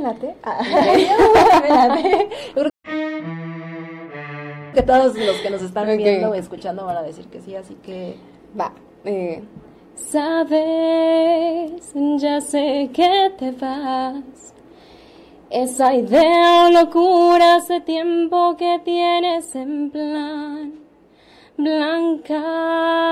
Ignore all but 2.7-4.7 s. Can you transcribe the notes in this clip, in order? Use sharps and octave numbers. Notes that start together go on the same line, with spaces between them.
D#4
E3
D3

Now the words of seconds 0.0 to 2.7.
late. Ah, me late. Yo creo